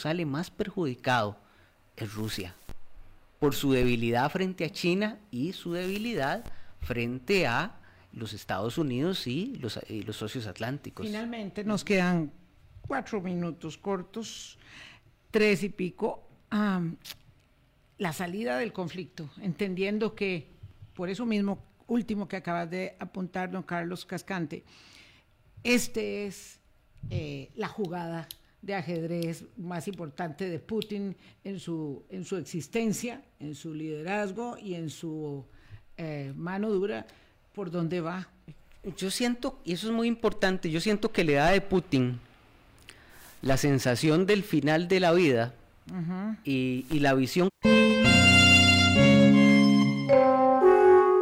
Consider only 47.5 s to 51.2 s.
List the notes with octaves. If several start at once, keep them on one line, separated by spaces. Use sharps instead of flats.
A3 C5
F#2 B2 F5 F6
C#3 G#3 C#5
C6
C4 C5 C#5
F#4 G#4